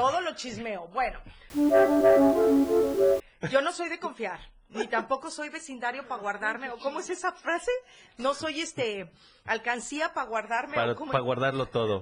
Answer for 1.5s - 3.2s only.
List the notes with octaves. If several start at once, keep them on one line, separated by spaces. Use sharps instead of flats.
D4
G4 C#5 E5
D4
G4 C#5 E5
C#4
F4 A4
C#4
F4 A4
C#4
G4 C#5 E5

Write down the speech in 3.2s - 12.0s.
yo no soy de confiar, ni tampoco soy vecindario para guardarme, o cómo es esa frase, no soy este alcancía para guardarme, Para, para guardarlo todo.